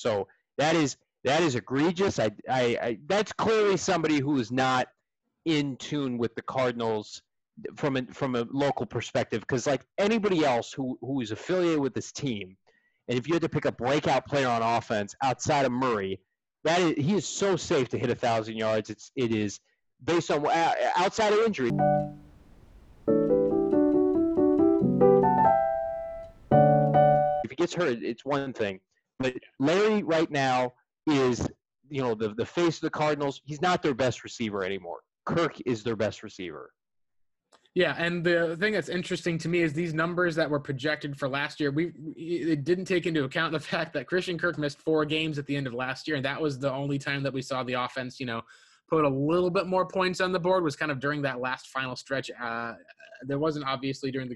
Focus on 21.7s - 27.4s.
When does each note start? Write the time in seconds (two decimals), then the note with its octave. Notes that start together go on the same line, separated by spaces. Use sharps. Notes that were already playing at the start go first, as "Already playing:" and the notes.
Already playing: D3 G3 D4
21.79 D5 F#5
23.07 E3 A3 D4 A4 C#5
23.29 G4 B4
23.51 E4 G4
23.72 D4 F#4
23.94 D4 F#4
24.15 E4
24.37 D4 F#4
24.59 E4 G4
24.80 C#3 F#3 B3
25.01 G4 B4
25.23 F#5 A5
25.38 A5
25.45 E5 G5
26.51 D3 A3 C#4 D5 F#5
26.94 D5 F#5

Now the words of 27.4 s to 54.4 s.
If he gets hurt, it's one thing. But Larry right now is you know the the face of the Cardinals. He's not their best receiver anymore. Kirk is their best receiver. Yeah, and the thing that's interesting to me is these numbers that were projected for last year. We it didn't take into account the fact that Christian Kirk missed four games at the end of last year, and that was the only time that we saw the offense, you know, put a little bit more points on the board was kind of during that last final stretch. Uh, there wasn't obviously during the.